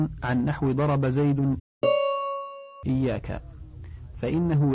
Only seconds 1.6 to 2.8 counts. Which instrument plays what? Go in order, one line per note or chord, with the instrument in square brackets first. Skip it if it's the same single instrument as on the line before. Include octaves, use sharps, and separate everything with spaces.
[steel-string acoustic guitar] C#5